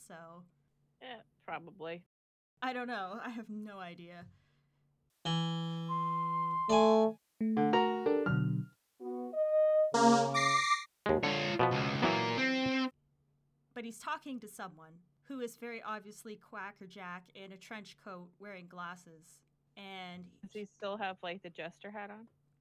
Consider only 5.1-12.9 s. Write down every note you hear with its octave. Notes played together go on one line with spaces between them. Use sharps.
E3
C6
A3 D5 G#5
A3
D3
F#4 A#4 A#5
D4 G4 A4 A#4
B2 D3 F#3 F6
B3 F#4
D#5
C#3 A#3
D6 A#6 C7
D#2 G#3
D3 F4 C#5
B2 F3 B3
C#2
A#2 E3 F#3 A#3 B3
C4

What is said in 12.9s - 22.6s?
But he's talking to someone who is very obviously Quacker Jack in a trench coat wearing glasses. And Does he still have like the jester hat on?